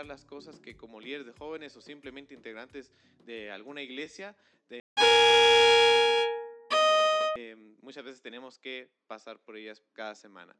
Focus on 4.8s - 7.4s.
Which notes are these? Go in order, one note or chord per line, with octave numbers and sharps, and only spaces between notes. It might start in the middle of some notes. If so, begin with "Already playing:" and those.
A#4 G#5
D#5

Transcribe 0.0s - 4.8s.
las cosas que como líderes de jóvenes o simplemente integrantes de alguna iglesia,